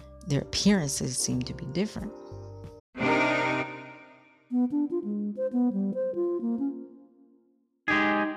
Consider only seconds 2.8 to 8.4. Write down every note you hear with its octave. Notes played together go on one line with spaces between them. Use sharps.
C3 D4 D#4 A#4
B3
D4
F4
G#3
C5
B3
G3
C5
F4
A#3
C#4
G#3 D#4 G4 G#4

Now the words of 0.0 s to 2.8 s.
their appearances seem to be different.